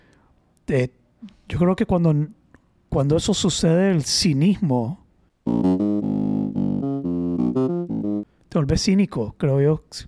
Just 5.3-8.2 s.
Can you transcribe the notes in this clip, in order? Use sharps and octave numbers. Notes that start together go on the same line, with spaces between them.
A#1
F#2
G#2
G#1
G1
C#3
F2
B1
C3
F3
A1
G#2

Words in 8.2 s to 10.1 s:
te vuelves cínico, creo yo,